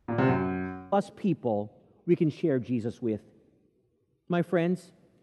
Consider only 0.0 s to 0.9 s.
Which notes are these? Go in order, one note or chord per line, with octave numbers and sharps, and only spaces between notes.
A#2
C3
F#2